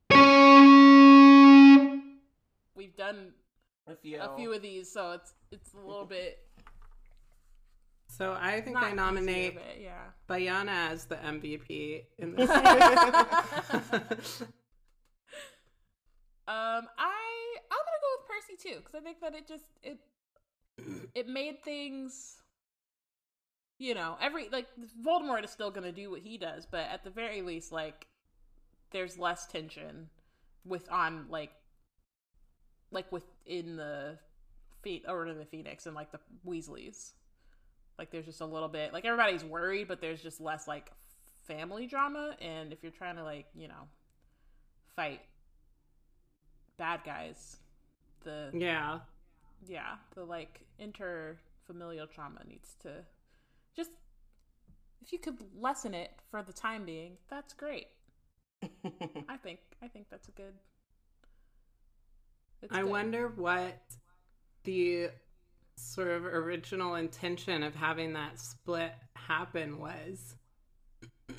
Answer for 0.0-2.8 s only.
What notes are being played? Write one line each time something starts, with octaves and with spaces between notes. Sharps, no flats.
C#4 C#5